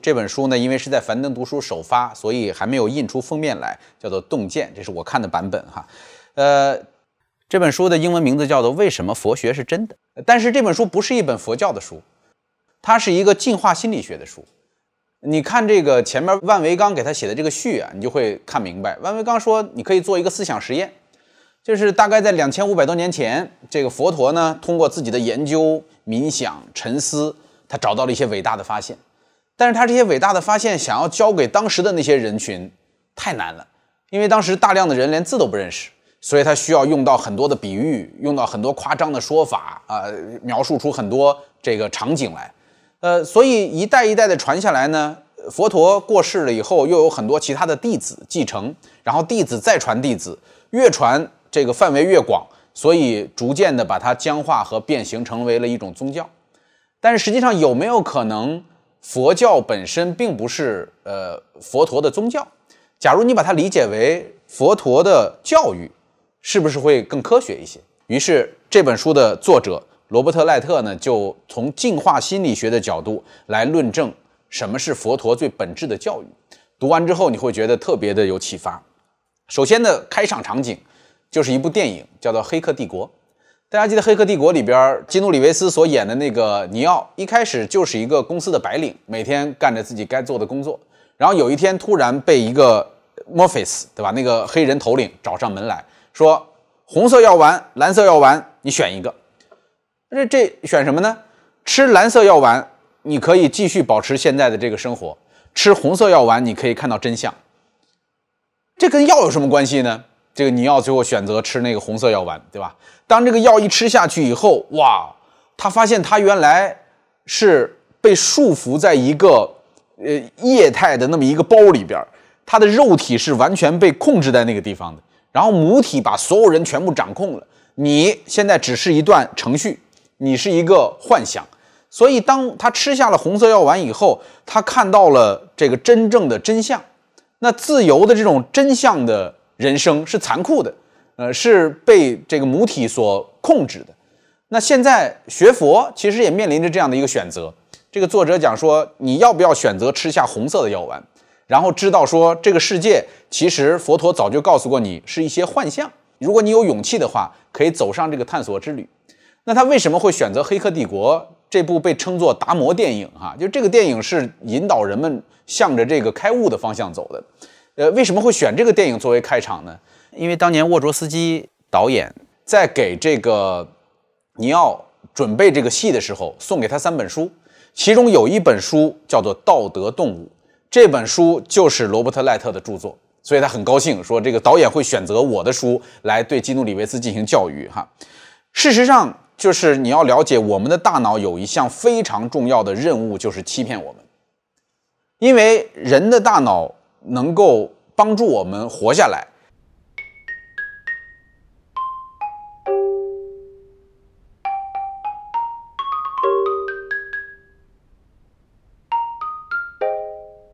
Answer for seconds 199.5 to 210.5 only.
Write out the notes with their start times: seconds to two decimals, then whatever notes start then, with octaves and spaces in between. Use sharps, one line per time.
199.98 C#7
200.28 A#6
200.58 G#6
200.87 A#6
201.77 C6
202.21 G#5
202.66 G4 C#5 G5
204.45 G5
204.75 G5
205.05 G#5
205.34 A#5
205.79 C#6
205.92 D#6
206.05 C#6
206.18 C6
206.23 G4 A#4 C#5 C#6
206.46 D#6
206.68 G6
206.91 G#6
207.13 G#6
208.92 A#5
209.21 D#6
209.51 F6
209.81 G#4 C5 D#5 G5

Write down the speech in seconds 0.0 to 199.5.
这本书呢，因为是在樊登读书首发，所以还没有印出封面来，叫做《洞见》，这是我看的版本哈。呃，这本书的英文名字叫做《为什么佛学是真的》，但是这本书不是一本佛教的书，它是一个进化心理学的书。你看这个前面万维刚给他写的这个序啊，你就会看明白。万维刚说，你可以做一个思想实验，就是大概在两千五百多年前，这个佛陀呢，通过自己的研究、冥想、沉思，他找到了一些伟大的发现。但是他这些伟大的发现，想要教给当时的那些人群，太难了，因为当时大量的人连字都不认识，所以他需要用到很多的比喻，用到很多夸张的说法啊、呃，描述出很多这个场景来。呃，所以一代一代的传下来呢，佛陀过世了以后，又有很多其他的弟子继承，然后弟子再传弟子，越传这个范围越广，所以逐渐的把它僵化和变形成为了一种宗教。但是实际上有没有可能，佛教本身并不是呃佛陀的宗教？假如你把它理解为佛陀的教育，是不是会更科学一些？于是这本书的作者。罗伯特·赖特呢，就从进化心理学的角度来论证什么是佛陀最本质的教育。读完之后，你会觉得特别的有启发。首先的开场场景就是一部电影，叫做《黑客帝国》。大家记得《黑客帝国》里边，基努·里维斯所演的那个尼奥，一开始就是一个公司的白领，每天干着自己该做的工作。然后有一天，突然被一个墨菲斯，对吧？那个黑人头领找上门来说：“红色药丸，蓝色药丸，你选一个。”这这选什么呢？吃蓝色药丸，你可以继续保持现在的这个生活；吃红色药丸，你可以看到真相。这跟药有什么关系呢？这个你要最后选择吃那个红色药丸，对吧？当这个药一吃下去以后，哇，他发现他原来是被束缚在一个呃液态的那么一个包里边，他的肉体是完全被控制在那个地方的，然后母体把所有人全部掌控了，你现在只是一段程序。你是一个幻想，所以当他吃下了红色药丸以后，他看到了这个真正的真相。那自由的这种真相的人生是残酷的，呃，是被这个母体所控制的。那现在学佛其实也面临着这样的一个选择。这个作者讲说，你要不要选择吃下红色的药丸，然后知道说这个世界其实佛陀早就告诉过你是一些幻象。如果你有勇气的话，可以走上这个探索之旅。那他为什么会选择《黑客帝国》这部被称作达摩电影？哈，就这个电影是引导人们向着这个开悟的方向走的。呃，为什么会选这个电影作为开场呢？因为当年沃卓斯基导演在给这个尼奥准备这个戏的时候，送给他三本书，其中有一本书叫做《道德动物》，这本书就是罗伯特·赖特的著作，所以他很高兴说这个导演会选择我的书来对基努·里维斯进行教育。哈，事实上。就是你要了解，我们的大脑有一项非常重要的任务，就是欺骗我们。因为人的大脑能够帮助我们活下来，